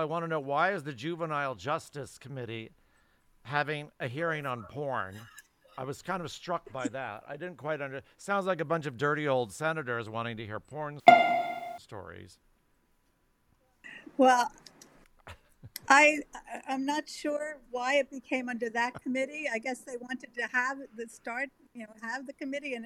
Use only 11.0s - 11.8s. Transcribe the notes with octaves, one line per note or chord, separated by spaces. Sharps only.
F5